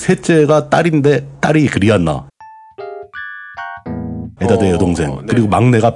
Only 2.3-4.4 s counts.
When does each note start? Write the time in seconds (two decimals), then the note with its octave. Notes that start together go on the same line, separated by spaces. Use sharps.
2.40 A5
2.78 G4 G#4 D#5 F5
3.14 D6 F#6 G#6 A6
3.57 F5 G5 A#5 C#6 F#6 G6
3.86 E2 A2 E3 G#3 A#3 B3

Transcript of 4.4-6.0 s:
에다드의 어, 여동생. 네. 그리고 막내가